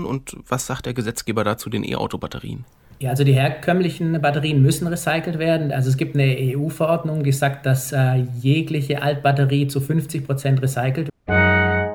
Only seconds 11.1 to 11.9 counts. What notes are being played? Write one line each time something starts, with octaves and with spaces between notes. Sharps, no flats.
F#2 F3 G#3 D#4 F#5